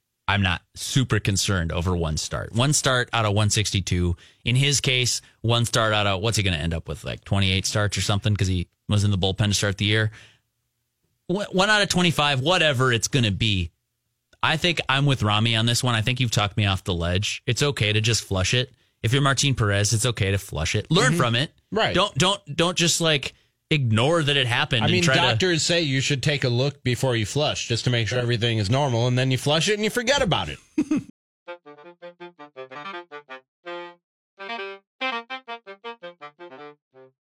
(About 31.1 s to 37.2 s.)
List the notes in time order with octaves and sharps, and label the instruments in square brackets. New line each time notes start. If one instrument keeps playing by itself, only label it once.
[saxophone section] F3
D3
D3
F3
F3
F3
D3
C3
C3
D3
G3
F3
D3
C3
F3
G3
A#3
G3
C4
A#3
C4
A#3
G3
A#3
F3
D3
F3
C3
D3
C3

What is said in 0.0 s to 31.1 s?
I'm not super concerned over one start. One start out of 162. In his case, one start out of what's he going to end up with? Like 28 starts or something because he was in the bullpen to start the year. One out of 25, whatever it's going to be. I think I'm with Rami on this one. I think you've talked me off the ledge. It's okay to just flush it. If you're Martin Perez, it's okay to flush it. Learn from it. Mm-hmm. Right. Don't don't don't just like ignore that it happened. I and mean, try to, doctors say you should take a look before you flush just to make sure everything is normal, and then you flush it and you forget about it.